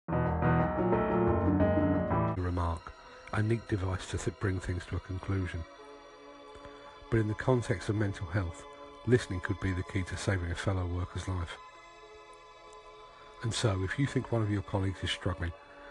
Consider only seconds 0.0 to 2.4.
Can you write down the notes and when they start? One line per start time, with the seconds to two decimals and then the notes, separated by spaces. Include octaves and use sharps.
0.08 E2 B2
0.25 E1
0.42 E2 B2
0.59 B1
0.76 A#2 F#3
0.92 B1 A3
1.10 A#2 F#3
1.27 F#1
1.43 F#2 D3
1.59 F#1 G#3
1.77 F#2 D3
1.94 A#1
2.11 A2 E3 G3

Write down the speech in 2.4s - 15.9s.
remark, a neat device to th- bring things to a conclusion but in the context of mental health, listening could be the key to saving a fellow worker's life. And so, if you think one of your colleagues is struggling,